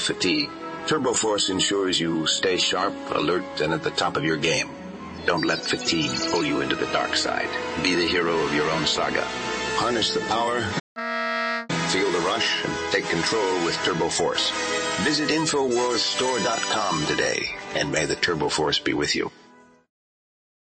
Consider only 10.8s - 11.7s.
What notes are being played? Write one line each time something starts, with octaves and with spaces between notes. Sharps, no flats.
A#3 E5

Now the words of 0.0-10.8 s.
fatigue. Turbo Force ensures you stay sharp, alert, and at the top of your game. Don't let fatigue pull you into the dark side. Be the hero of your own saga. Harness the power,